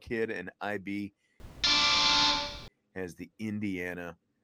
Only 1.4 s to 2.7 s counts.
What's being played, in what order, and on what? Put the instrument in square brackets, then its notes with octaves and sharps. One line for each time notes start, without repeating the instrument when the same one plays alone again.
[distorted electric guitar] D4 F4